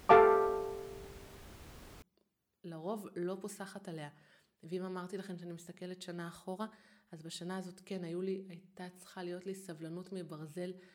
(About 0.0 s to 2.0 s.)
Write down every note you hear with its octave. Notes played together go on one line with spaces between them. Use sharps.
G4 A4 F5 A5 D6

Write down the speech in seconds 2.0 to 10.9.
לרוב לא פוסחת עליה. ואם אמרתי לכם שאני מסתכלת שנה אחורה, אז בשנה הזאת כן, היו לי, הייתה צריכה להיות לי סבלנות מברזל